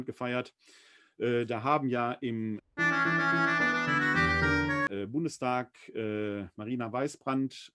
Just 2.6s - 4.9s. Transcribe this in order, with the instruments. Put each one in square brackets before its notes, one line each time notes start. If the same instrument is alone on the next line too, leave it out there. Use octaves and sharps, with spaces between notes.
[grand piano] E3 [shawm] D4
[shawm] C#4
[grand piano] E3 [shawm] D4
[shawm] C#4
[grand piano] E3 [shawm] C#4
[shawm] D4
[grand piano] B3 [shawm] D4
[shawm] D4
[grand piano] D3 [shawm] E4
[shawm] F#4
[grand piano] E2 [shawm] G4
[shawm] G4
[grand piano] D3 [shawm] A#4
[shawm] C#5